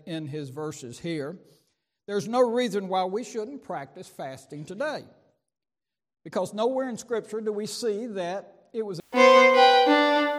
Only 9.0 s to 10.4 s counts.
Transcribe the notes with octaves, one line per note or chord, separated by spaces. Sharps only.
B3 C5
B4 G5
D4